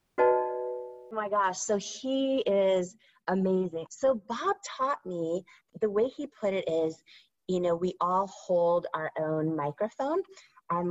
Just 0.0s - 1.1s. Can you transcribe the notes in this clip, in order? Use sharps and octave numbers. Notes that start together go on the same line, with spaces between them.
F#4 B4 D5 D#5 A5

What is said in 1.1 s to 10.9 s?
my gosh, so he is amazing. So Bob taught me the way he put it is, you know, we all hold our own microphone, and